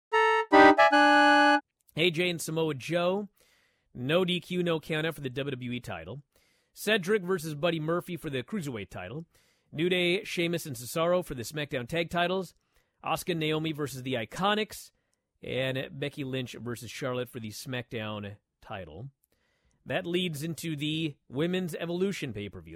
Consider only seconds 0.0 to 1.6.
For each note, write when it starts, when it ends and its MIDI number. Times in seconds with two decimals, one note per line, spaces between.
0.13 0.40 69
0.13 0.40 82
0.52 0.70 62
0.52 0.70 63
0.52 0.70 67
0.52 0.70 83
0.78 0.87 74
0.78 0.87 76
0.78 0.87 80
0.92 1.55 62
0.92 1.55 80
0.92 1.55 90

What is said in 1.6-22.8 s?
AJ and Samoa Joe, no DQ, no countout for the WWE title. Cedric versus Buddy Murphy for the Cruiserweight title. New Day, Sheamus, and Cesaro for the SmackDown Tag titles. Asuka Naomi versus the Iconics. And Becky Lynch versus Charlotte for the SmackDown title. That leads into the Women's Evolution pay per view.